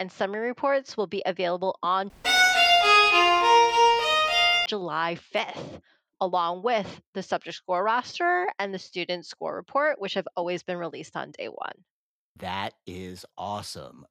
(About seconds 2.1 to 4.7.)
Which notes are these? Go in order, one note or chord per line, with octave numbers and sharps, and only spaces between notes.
F#5
F5
G#4
F4
A#4
A#4
D#5
F5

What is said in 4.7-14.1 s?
July 5th, along with the subject score roster and the student score report, which have always been released on day one. That is awesome.